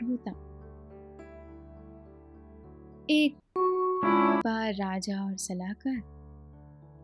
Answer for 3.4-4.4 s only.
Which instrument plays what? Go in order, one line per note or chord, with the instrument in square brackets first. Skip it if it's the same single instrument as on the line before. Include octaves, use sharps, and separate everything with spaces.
[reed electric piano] F#4 [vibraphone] C#6
[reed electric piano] G#3 F4 [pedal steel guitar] C#4 D4 [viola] E4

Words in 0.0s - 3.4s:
होता। एक